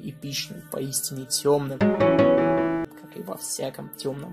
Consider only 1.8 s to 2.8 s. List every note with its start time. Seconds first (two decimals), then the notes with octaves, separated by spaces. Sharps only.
1.81 F#3 G#3
1.94 F#3
2.00 E3 C#4
2.19 B3 C#4
2.38 E3
2.57 E3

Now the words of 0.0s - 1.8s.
эпичным, поистине темным,